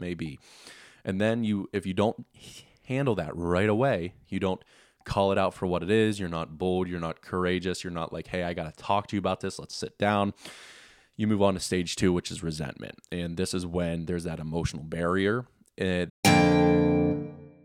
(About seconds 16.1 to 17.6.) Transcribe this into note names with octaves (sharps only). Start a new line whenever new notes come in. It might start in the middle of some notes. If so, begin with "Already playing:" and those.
F2 D3 A#3 G5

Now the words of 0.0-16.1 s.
may be. And then you if you don't handle that right away, you don't call it out for what it is, you're not bold, you're not courageous, you're not like, "Hey, I got to talk to you about this. Let's sit down." You move on to stage two, which is resentment. And this is when there's that emotional barrier uh,